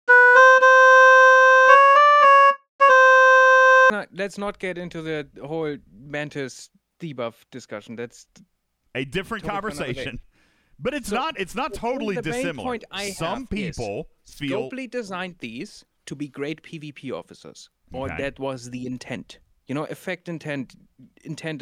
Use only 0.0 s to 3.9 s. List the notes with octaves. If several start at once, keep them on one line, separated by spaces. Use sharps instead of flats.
B4
C5
C5
C#5
D5
C#5
C#5
C5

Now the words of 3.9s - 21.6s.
not, let's not get into the whole Mantis debuff discussion. That's a different Topic for another conversation. But it's So, not it's not the totally main dissimilar. point I Some have is people feel Scopely designed these to be great PvP officers, or Okay. that was the intent. You know, effect intent intent